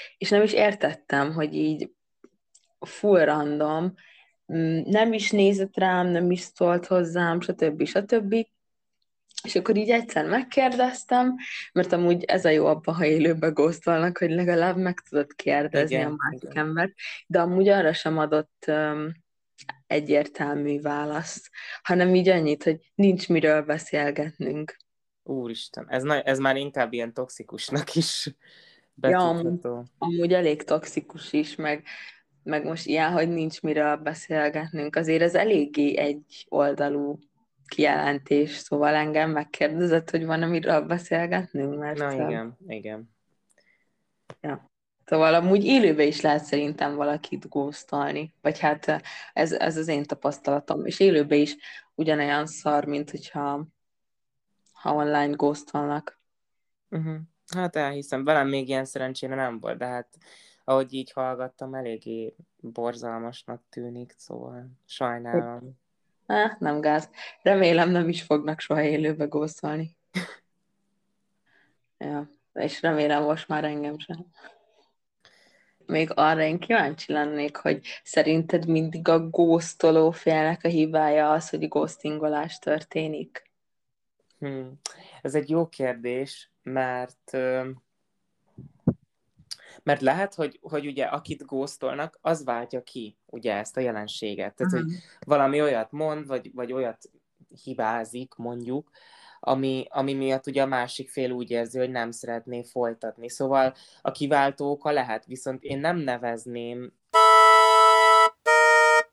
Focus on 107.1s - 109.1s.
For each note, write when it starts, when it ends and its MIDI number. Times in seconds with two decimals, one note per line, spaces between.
107.14 108.26 69
107.14 108.26 76
107.14 108.26 83
108.47 108.99 70
108.47 108.99 75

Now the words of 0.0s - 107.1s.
és nem is értettem, hogy így full random, mm, nem is nézett rám, nem is szólt hozzám, stb. stb. És akkor így egyszer megkérdeztem, mert amúgy ez a jó abban, ha élőben góztolnak, hogy legalább meg tudod kérdezni igen, a másik igen. embert, de amúgy arra sem adott um, egyértelmű választ, hanem így annyit, hogy nincs miről beszélgetnünk. Úristen, ez, na- ez már inkább ilyen toxikusnak is ja, amúgy, amúgy elég toxikus is, meg, meg most ilyen, hogy nincs miről beszélgetnünk, azért ez eléggé egy oldalú kijelentés, szóval engem megkérdezett, hogy van, amiről beszélgetnünk, mert... Na igen, igen. Ja. Szóval amúgy élőben is lehet szerintem valakit góztolni, vagy hát ez, ez az én tapasztalatom, és élőben is ugyanolyan szar, mint hogyha ha online góztolnak. Uh-huh. Hát elhiszem, velem még ilyen szerencsére nem volt, de hát ahogy így hallgattam, eléggé borzalmasnak tűnik, szóval sajnálom. Eh, nem gáz. Remélem nem is fognak soha élőbe gózolni. ja, és remélem most már engem sem. Még arra én kíváncsi lennék, hogy szerinted mindig a góztoló félnek a hibája az, hogy góztingolás történik? Hmm. Ez egy jó kérdés, mert Mert lehet, hogy, hogy ugye akit góztolnak, az váltja ki ugye ezt a jelenséget. Tehát, uh-huh. hogy valami olyat mond, vagy, vagy olyat hibázik, mondjuk, ami, ami miatt ugye a másik fél úgy érzi, hogy nem szeretné folytatni. Szóval a kiváltó oka lehet, viszont én nem nevezném